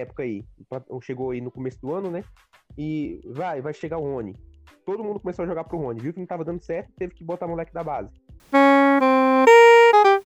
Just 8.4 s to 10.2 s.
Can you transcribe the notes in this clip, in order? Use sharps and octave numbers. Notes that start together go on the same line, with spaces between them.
C#4
C4
A#4
G#4
G4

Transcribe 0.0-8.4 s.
época aí, chegou aí no começo do ano, né? E vai, vai chegar o Rony. Todo mundo começou a jogar pro Rony, viu que não tava dando certo, teve que botar o moleque da base.